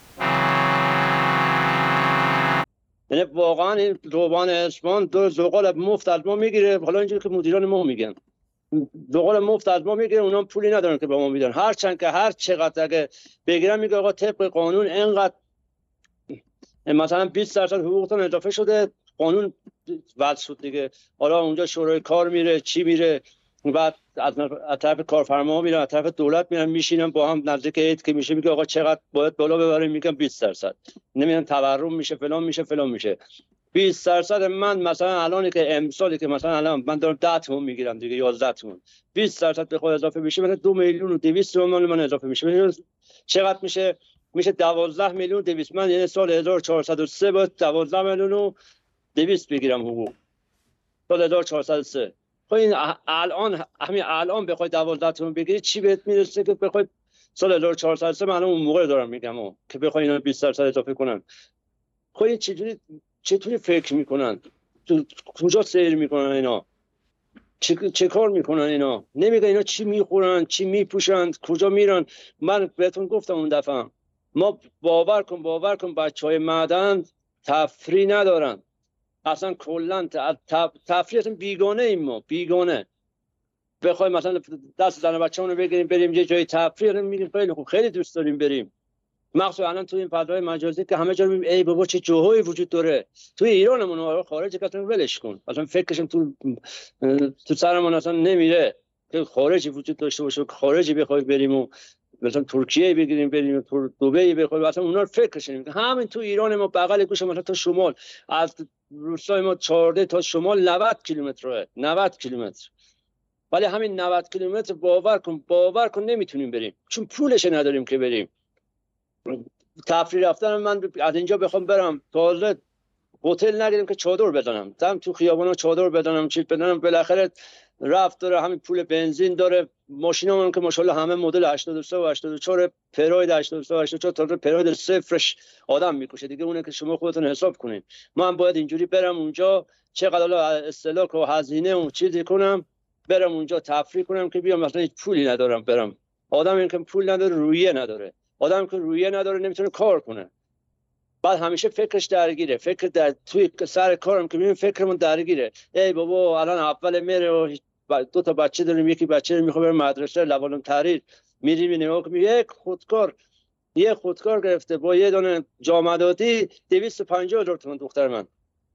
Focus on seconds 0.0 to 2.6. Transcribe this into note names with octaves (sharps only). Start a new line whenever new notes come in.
C#3 E3 F#3 C4